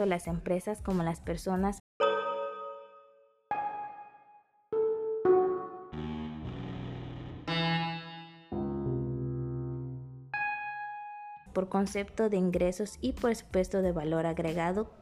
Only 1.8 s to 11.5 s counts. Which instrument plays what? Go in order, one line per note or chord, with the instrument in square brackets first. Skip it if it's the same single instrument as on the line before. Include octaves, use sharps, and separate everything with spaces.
[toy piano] A4 C#5 A#5 D#6
[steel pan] G#5
A4
F#4
[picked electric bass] D#2
E1 B1 F#2
[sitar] E3
[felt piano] C#2
[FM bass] C3
[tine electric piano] G#5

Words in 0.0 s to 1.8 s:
las empresas como las personas